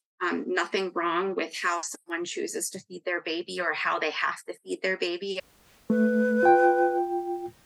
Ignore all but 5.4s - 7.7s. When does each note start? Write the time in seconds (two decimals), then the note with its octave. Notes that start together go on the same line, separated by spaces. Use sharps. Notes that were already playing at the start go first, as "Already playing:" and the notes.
5.90 A3 B4
6.43 F4 G5